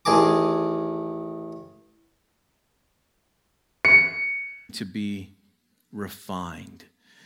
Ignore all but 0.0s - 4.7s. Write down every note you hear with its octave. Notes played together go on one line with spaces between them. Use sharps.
A1 D#3 G#4 A5 D6
C#7